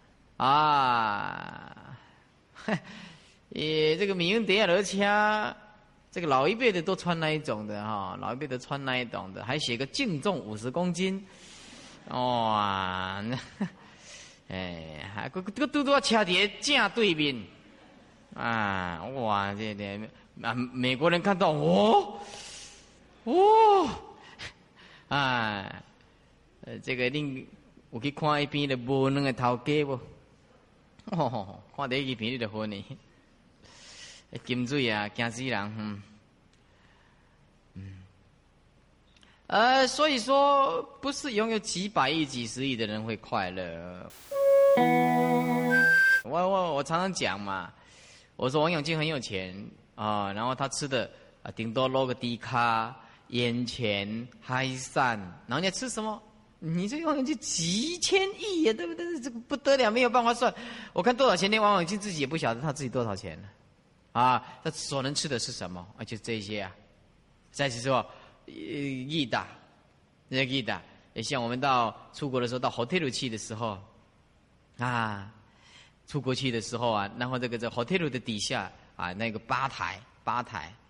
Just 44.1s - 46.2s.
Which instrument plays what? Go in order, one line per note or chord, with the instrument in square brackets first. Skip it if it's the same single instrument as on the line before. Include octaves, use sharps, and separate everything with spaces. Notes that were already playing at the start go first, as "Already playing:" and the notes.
[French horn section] C#5
[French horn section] E3 [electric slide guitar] B3
[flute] G6